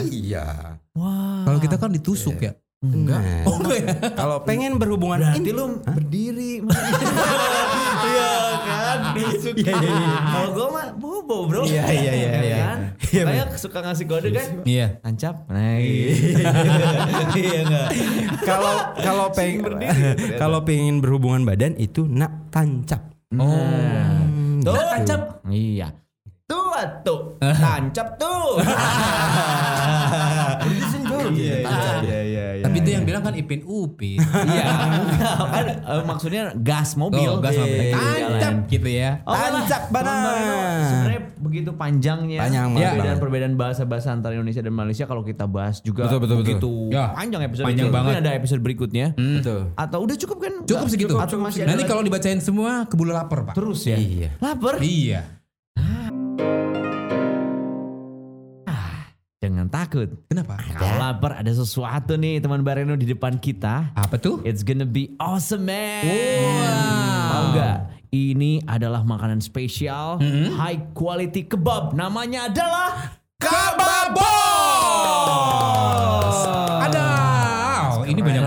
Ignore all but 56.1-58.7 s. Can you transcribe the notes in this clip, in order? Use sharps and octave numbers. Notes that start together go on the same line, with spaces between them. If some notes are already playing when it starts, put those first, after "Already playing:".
Already playing: C3 G3 C4
G#2 D#3 G#3 C4
F5
D#5
D5
C3 D#3 G3 F4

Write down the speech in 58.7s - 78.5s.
Ah, jangan takut. Kenapa? Kalau lapar ada sesuatu nih teman Bareno di depan kita. Apa tuh? It's gonna be awesome man. Wow. Tahu nggak? Ini adalah makanan spesial, high quality kebab. Namanya adalah Kababos. Ada. Oh, ini banyak